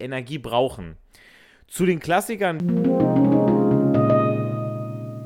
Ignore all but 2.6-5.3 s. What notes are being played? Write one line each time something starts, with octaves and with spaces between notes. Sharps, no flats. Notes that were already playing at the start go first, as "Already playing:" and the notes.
Already playing: F3
A#3
G#3
C4
C3 D#4
C#4
G#3
D#4
G#3 F4
C#3
A#2 D#5
D#5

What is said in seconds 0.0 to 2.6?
Energie brauchen. Zu den Klassikern